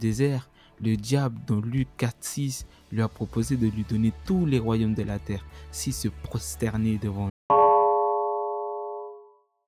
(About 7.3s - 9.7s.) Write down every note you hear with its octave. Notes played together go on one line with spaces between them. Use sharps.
G#4 D5 F5 A5 B5 C#6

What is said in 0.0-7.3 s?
désert, le diable, dans Luc 4.6, lui a proposé de lui donner tous les royaumes de la terre s'il se prosternait devant